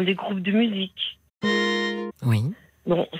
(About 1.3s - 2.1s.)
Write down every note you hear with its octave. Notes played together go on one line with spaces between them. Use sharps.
G#3 F4 A#4 C6 A#6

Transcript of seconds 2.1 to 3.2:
Oui. Bon,